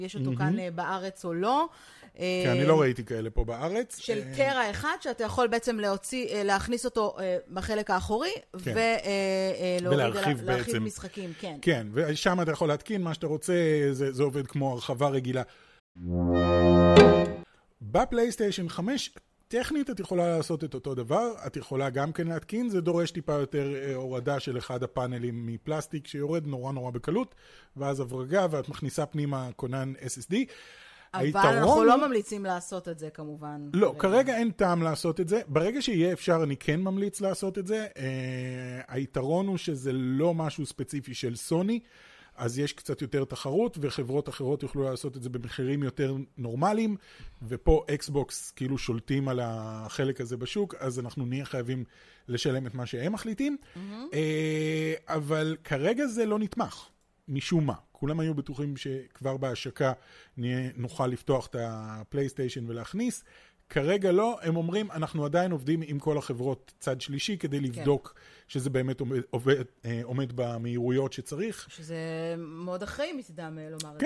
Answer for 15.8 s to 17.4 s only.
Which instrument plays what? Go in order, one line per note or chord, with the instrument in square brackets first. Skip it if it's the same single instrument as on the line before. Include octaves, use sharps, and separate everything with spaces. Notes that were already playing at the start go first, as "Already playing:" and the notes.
[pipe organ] F2
[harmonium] F3 D#5
[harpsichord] E2 G5